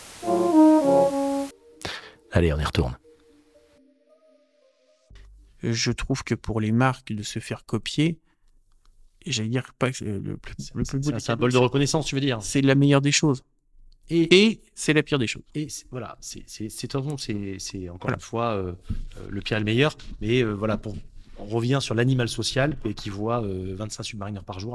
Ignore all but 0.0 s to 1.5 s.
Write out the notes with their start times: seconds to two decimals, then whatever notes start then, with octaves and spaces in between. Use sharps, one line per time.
0.23 A2 F#3 F4
0.52 D#4
0.81 F#2 C#3 F3 C#4
1.10 C#4